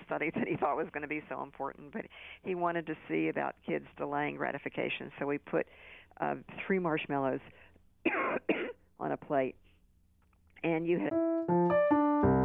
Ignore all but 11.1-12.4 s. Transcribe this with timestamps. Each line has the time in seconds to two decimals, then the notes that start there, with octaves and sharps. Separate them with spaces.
11.11 E4
11.48 F3
11.70 D5
11.91 D4
12.23 C2